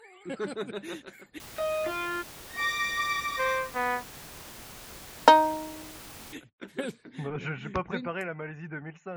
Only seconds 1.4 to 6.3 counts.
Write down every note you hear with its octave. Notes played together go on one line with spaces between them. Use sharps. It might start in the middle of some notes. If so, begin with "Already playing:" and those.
D#5
F4
D6 A#6
C5
B3
D#4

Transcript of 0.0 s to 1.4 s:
Moi,